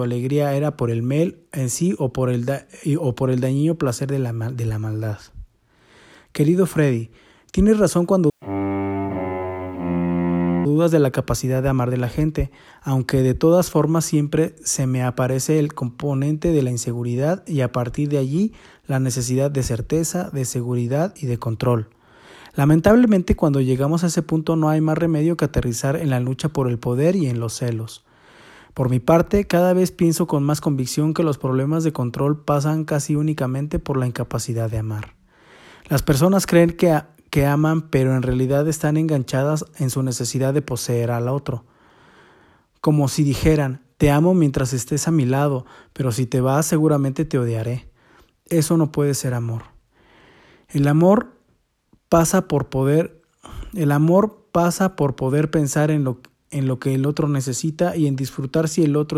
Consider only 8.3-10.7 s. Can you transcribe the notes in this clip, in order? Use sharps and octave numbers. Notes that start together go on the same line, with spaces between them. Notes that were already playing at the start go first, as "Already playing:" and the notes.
G2
F#2
F2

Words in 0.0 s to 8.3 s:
alegría era por el mail en sí o por el, o por el dañino placer de la, de la maldad. Querido Freddy, tienes razón cuando